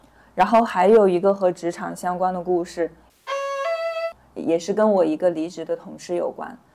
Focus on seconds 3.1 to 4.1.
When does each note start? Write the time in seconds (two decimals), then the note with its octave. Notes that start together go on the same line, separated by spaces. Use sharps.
3.28 C#5
3.65 E5